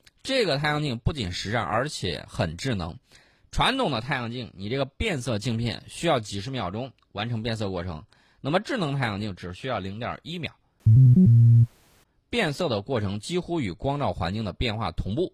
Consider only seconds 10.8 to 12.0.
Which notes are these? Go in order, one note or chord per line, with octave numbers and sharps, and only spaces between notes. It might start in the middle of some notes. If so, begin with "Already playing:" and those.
A2
C3
B2
F#3
A#2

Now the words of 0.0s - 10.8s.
这个太阳镜不仅时尚，而且很智能。传统的太阳镜，你这个变色镜片需要几十秒钟完成变色过程，那么智能太阳镜只需要零点一秒，